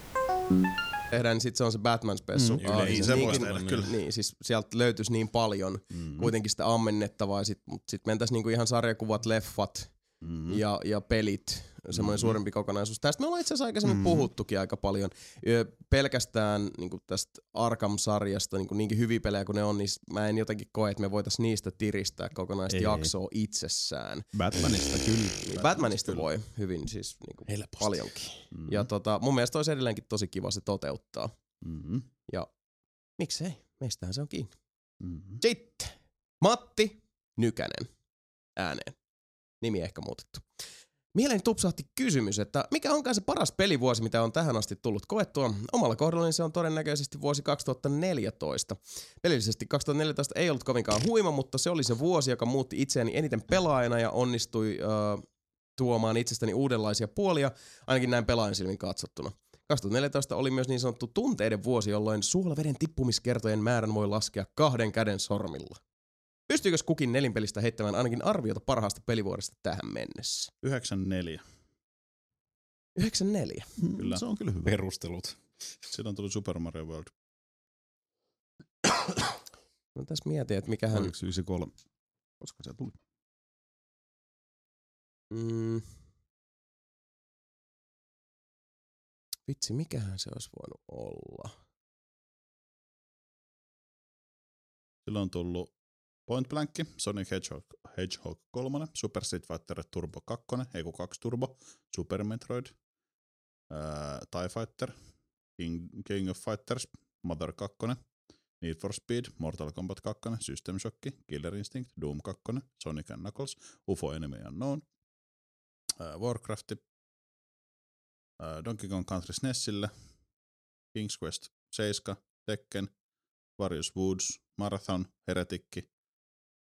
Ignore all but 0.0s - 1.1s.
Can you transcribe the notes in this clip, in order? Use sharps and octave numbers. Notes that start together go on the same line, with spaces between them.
C5
F#4
F#2
A5
F6
G#5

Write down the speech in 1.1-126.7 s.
tehdään, niin sit se on se Batman spessu. Mm, yleensä. siis se niinkin- tehdä, kyllä. Niin, siis sieltä löytyisi niin paljon mm. kuitenkin sitä ammennettavaa, sit, mutta sitten mentäisiin niinku ihan sarjakuvat, leffat mm. ja, ja pelit, semmoinen mm. suurempi kokonaisuus. Tästä me ollaan itse asiassa aikaisemmin mm. puhuttukin aika paljon. Pelkästään niinku tästä Arkham-sarjasta, niinku niinkin hyviä pelejä kuin ne on, niin mä en jotenkin koe, että me voitaisiin niistä tiristää kokonaista Ei. jaksoa itsessään. Batmanista kyllä. Niin Batmanista voi hyvin siis niinku Helposti. paljonkin. Mm. Ja tota, mun mielestä olisi edelleenkin tosi kiva se toteuttaa. Mm-hmm. Ja miksei, meistähän se on kiinni. Mm-hmm. Sitten Matti Nykänen ääneen. Nimi ehkä muutettu. Mieleeni tupsahti kysymys, että mikä onkaan se paras pelivuosi, mitä on tähän asti tullut koettua? Omalla kohdallani se on todennäköisesti vuosi 2014. Pelillisesti 2014 ei ollut kovinkaan huima, mutta se oli se vuosi, joka muutti itseäni eniten pelaajana ja onnistui äh, tuomaan itsestäni uudenlaisia puolia, ainakin näin pelaajan silmin katsottuna. 2014 oli myös niin sanottu tunteiden vuosi, jolloin suolaveden tippumiskertojen määrän voi laskea kahden käden sormilla. Pystyykö kukin nelinpelistä heittämään ainakin arviota parhaasta pelivuodesta tähän mennessä? 94. 94. Kyllä. Se on kyllä hyvä. Perustelut. Silloin tuli Super Mario World. No tässä mietin, että mikähän... Oliko se 93? Koska se tuli. Mm, vitsi, mikähän se olisi voinut olla? Silloin on tullut Point Blank, Sonic Hedgehog, Hedgehog 3, Super Street Fighter Turbo 2, ei kun 2 Turbo, Super Metroid, ää, TIE Fighter, King, King of Fighters, Mother 2, Need for Speed, Mortal Kombat 2, System Shock, Killer Instinct, Doom 2, Sonic and Knuckles, UFO Enemy Unknown, ää, Warcraft, ää, Donkey Kong Country SNESille, King's Quest 7, Tekken, Warriors Woods, Marathon, Heretikki,